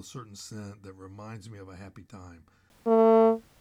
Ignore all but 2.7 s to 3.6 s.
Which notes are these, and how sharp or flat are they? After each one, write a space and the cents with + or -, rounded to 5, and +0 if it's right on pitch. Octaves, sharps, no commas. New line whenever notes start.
A3 +35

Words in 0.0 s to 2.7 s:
a certain scent that reminds me of a happy time,